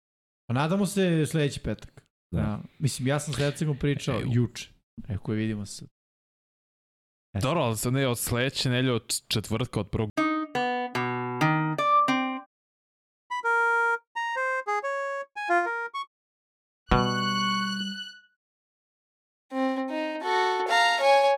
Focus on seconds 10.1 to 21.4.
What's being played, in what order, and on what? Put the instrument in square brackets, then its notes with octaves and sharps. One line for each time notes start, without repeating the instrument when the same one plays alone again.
[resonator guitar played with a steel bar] D#4
B3
B2
D#3
D5
C4
[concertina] B5
A#4
A#5
C5
G#4
C#5
G#5
F4
A#4
C#6
[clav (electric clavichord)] B2 [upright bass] G3 [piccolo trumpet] C#6 [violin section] F#6
[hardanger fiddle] C4
D#4
F#4 A4
F5 A#5
C#5 G#5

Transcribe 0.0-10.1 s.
Pa nadamo se sledeći petak. Da. Da. Mislim, ja sam s Ercegom pričao Eju. juče. Eko je vidimo se. Dobro, ali sad ne, od sledeće nelje od četvrtka od 1.